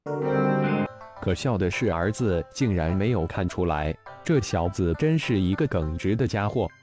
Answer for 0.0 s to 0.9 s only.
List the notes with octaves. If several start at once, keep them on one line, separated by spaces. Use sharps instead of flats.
D3 F#4 A#4
D#3 G3 C4
G#2 E3 G#3 F#6 C7 D#7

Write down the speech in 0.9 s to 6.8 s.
可笑的是，儿子竟然没有看出来。这小子真是一个耿直的家伙。